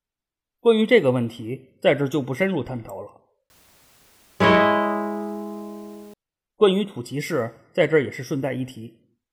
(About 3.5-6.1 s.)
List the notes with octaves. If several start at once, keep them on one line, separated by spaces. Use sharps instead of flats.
G#3 E4 C#5 D#5